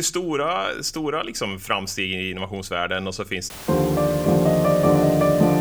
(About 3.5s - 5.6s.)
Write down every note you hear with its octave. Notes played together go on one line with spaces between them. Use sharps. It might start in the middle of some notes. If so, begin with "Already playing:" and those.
D#2 D3 F3 C5
D5
D#2 D3 F3 D5
D#5
D5
D#2 D3 F3 D5
D5
D#5
D5
D3 F3